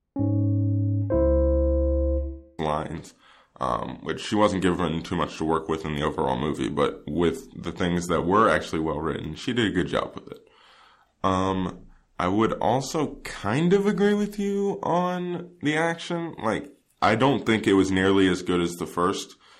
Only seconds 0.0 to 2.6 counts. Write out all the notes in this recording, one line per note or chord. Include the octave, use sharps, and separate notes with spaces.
G#2 C#4
C#2 E4 C5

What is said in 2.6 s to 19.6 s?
lines, um, which she wasn't given too much to work with in the overall movie, but with the things that were actually well written, she did a good job with it. Um, I would also kind of agree with you on the action. Like, I don't think it was nearly as good as the first